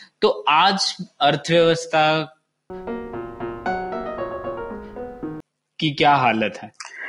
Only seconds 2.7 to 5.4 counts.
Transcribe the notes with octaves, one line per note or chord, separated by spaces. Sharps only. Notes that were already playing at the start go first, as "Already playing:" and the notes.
Already playing: F#3
A#3
A#2
A#2
F#3 F#5
A#3 E5
D#5
A#2 C#5
C#5
A#2 C#5
A#4
G#3
B3
D#3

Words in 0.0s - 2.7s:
तो आज अर्थव्यवस्था